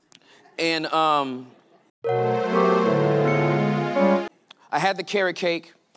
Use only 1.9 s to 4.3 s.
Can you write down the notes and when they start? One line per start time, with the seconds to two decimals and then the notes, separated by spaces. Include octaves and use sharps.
2.04 B2 F#3 A3 A#4 C5 C#5 F#5
2.52 B3 G4 A#4 C#6
2.85 A2 D3 G#3 F4 B4
3.25 B3 C#7
3.95 G3 C#4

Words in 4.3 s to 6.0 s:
I had the carrot cake,